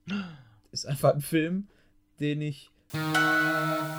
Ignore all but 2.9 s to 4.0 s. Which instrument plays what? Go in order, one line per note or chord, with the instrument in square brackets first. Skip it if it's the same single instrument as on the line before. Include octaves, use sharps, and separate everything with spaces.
[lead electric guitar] D#3
[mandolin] E5 F#5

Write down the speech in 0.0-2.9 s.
Ist einfach ein Film, den ich